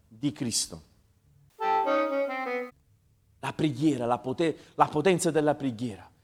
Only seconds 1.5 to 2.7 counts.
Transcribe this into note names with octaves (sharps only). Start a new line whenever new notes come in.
G4 A4
C#4 D#4
C#4
C4
B3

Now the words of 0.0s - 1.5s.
di Cristo.